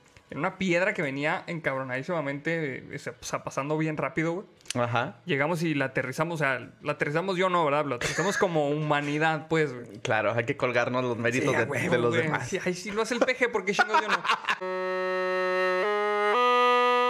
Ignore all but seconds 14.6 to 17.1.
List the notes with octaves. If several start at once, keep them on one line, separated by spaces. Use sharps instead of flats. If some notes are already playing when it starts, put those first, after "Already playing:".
Already playing: F#3
G#3
B3